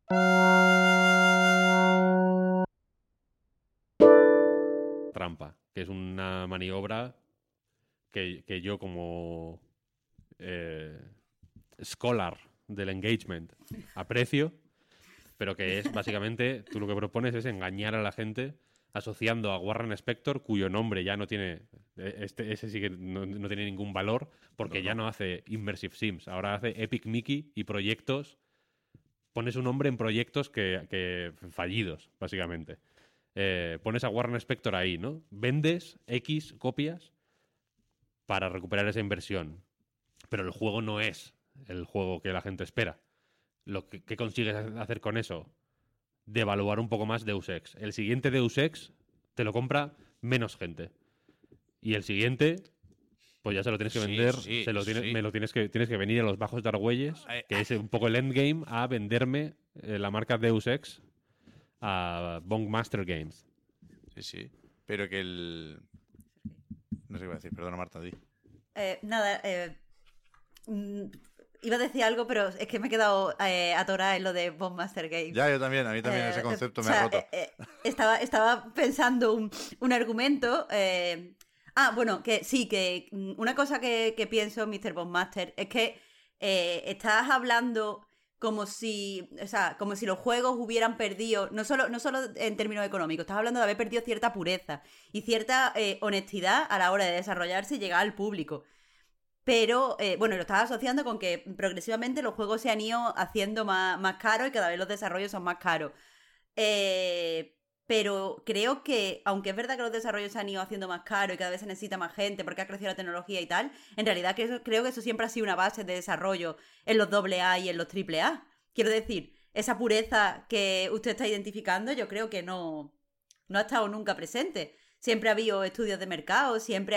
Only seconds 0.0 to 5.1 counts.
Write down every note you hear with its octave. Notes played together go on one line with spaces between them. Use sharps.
F#3 F5
D4 E4 A4 B4 D5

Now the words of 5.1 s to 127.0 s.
trampa, que es una maniobra que, que yo como eh, scholar del engagement aprecio, pero que es básicamente, tú lo que propones es engañar a la gente asociando a Warren Spector, cuyo nombre ya no tiene, eh, este, ese sí que no, no tiene ningún valor, porque ya no hace Immersive Sims, ahora hace Epic Mickey y proyectos pones un nombre en proyectos que, que fallidos, básicamente. Eh, pones a Warren Spector ahí, ¿no? Vendes X copias para recuperar esa inversión. Pero el juego no es el juego que la gente espera. Lo que, ¿Qué consigues hacer con eso? Devaluar un poco más Deus Ex. El siguiente Deus Ex te lo compra menos gente. Y el siguiente, pues ya se lo tienes que vender, sí, se lo tienes, sí. me lo tienes que, tienes que venir a los bajos de Argüelles, Ay, que es un poco el endgame, a venderme eh, la marca Deus Ex a Bongmaster Games. Sí, sí. Pero que el. No sé qué iba a decir, perdona, Marta, di. Eh, nada, eh, mm, iba a decir algo, pero es que me he quedado eh, atorada en lo de Bombmaster Games. Ya, yo también, a mí también Eh, ese concepto o me ha roto. eh, eh, estaba, estaba pensando un, un argumento. eh, ah, bueno, que sí, que una cosa que, que pienso, Mr. Bombmaster, es que estás hablando como si, o sea, como si los juegos hubieran perdido, no solo, no solo en términos económicos, estás hablando de haber perdido cierta pureza y cierta honestidad a la hora de desarrollarse y llegar al público. Pero, eh, bueno, lo estás asociando con que progresivamente los juegos se han ido haciendo más, más caros y cada vez los desarrollos son más caros. Eh, pero creo que, aunque es verdad que los desarrollos se han ido haciendo más caros y cada vez se necesita más gente porque ha crecido la tecnología y tal, en realidad creo que eso siempre ha sido una base de desarrollo en los AA y en los AAA. Quiero decir, esa pureza que usted está identificando, yo creo que no, no ha estado nunca presente. Siempre ha habido estudios de mercado, siempre